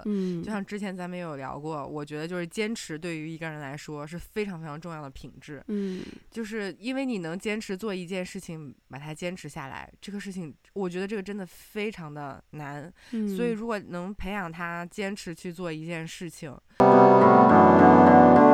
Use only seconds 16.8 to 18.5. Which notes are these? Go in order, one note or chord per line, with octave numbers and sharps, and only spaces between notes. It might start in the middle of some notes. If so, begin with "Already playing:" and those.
Already playing: C3 G3 B3
B2
A2
F#2 B2 E3 B3 D4
D3
D3
D3 A3 D4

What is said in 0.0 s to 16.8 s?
嗯，就像之前咱们也有聊过，我觉得就是坚持对于一个人来说是非常非常重要的品质。嗯，就是因为你能坚持做一件事情，把它坚持下来，这个事情我觉得这个真的非常的难。嗯，所以如果能培养他坚持去做一件事情，